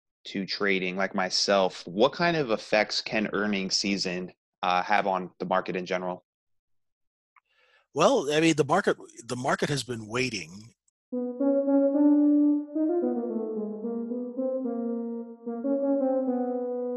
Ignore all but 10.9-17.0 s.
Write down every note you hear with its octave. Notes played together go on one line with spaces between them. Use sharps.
B3
C#4
C#4
D4
D#4
F4
B3
A#3
A3
G#3
A#3
B3
C4
A#3
A#3
C#4
C#4
C4
B3